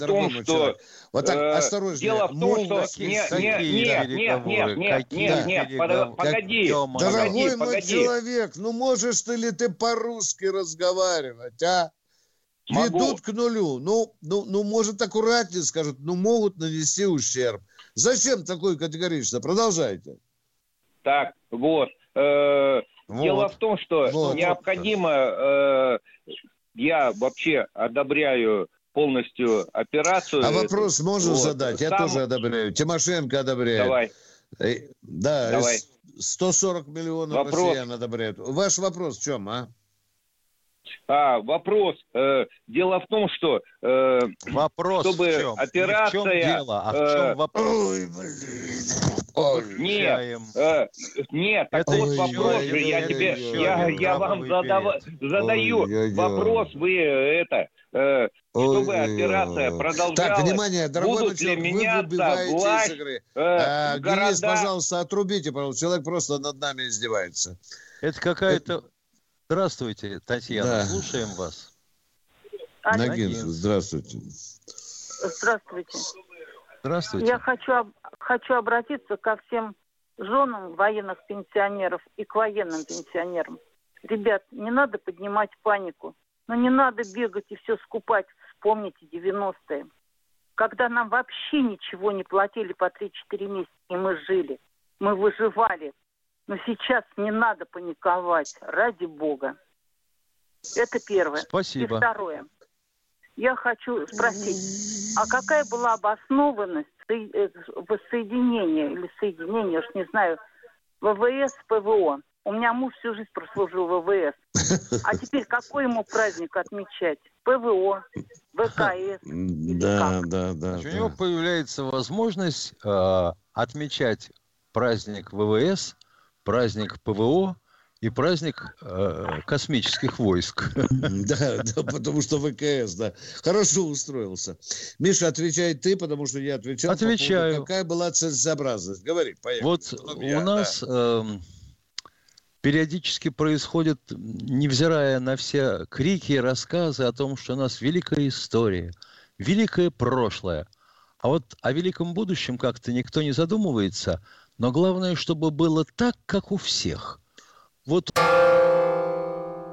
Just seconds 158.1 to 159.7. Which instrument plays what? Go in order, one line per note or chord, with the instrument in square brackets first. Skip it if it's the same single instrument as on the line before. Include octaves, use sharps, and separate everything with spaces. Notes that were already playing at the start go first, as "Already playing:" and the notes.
[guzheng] E3 F3 F4 G4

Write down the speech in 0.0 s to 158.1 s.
в том, что... Человек. Вот так, э, осторожнее. Дело в том, что... Нет, нет, нет, нет, нет, нет, нет, нет, погоди. Дорогой мой человек, ну можешь ты ли ты по-русски разговаривать, а? Могу. Ведут к нулю. Ну, ну, ну, может, аккуратнее скажут, ну, могут нанести ущерб. Зачем такой категорично? Продолжайте. Так, вот. Э, вот. Дело в том, что вот. необходимо, э, я вообще одобряю полностью операцию. А вопрос можно вот. задать? Я Сам... тоже одобряю. Тимошенко одобряет. Давай. Э, да, Давай. 140 миллионов вопрос. россиян одобряют. Ваш вопрос в чем, а? А, вопрос. Э, дело в том, что э, вопрос чтобы в чем? операция... В чем дело, а в чем э, вопрос? Ой, блин. нет, э, нет, так это вот вопрос же, я тебе, я, я вам задав, задаю ой, вопрос, вы это, э, чтобы ой, операция продолжалась. Так, внимание, дорогой будут ли меня вы выбиваете власть, из игры. Э, а, города... Денис, пожалуйста, отрубите, пожалуйста, человек просто над нами издевается. Это какая-то Здравствуйте, Татьяна, да. слушаем вас. Нагин, здравствуйте. Здравствуйте. Здравствуйте. Я хочу, хочу обратиться ко всем женам военных пенсионеров и к военным пенсионерам. Ребят, не надо поднимать панику. Но не надо бегать и все скупать. Вспомните 90-е. Когда нам вообще ничего не платили по 3-4 месяца, и мы жили. Мы выживали. Но сейчас не надо паниковать, ради бога. Это первое. Спасибо. И второе. Я хочу спросить, а какая была обоснованность э, воссоединения или соединения, уж не знаю, ВВС ПВО? У меня муж всю жизнь прослужил в ВВС. А теперь какой ему праздник отмечать? ПВО, ВКС? Да, да, да. У него появляется возможность э, отмечать праздник ВВС праздник ПВО и праздник э, космических войск. Да, да, потому что ВКС, да. Хорошо устроился. Миша, отвечай ты, потому что я отвечал. Отвечаю. Поводу, какая была целесообразность? Говори, поехали. Вот у я, нас да. э, периодически происходит, невзирая на все крики и рассказы о том, что у нас великая история, великое прошлое. А вот о великом будущем как-то никто не задумывается– но главное, чтобы было так, как у всех. Вот